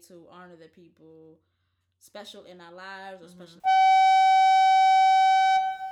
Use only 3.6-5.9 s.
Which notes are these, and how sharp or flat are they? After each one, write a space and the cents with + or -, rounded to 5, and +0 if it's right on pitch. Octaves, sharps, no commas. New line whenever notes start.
G5 -45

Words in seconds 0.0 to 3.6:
to honor the people special in our lives or special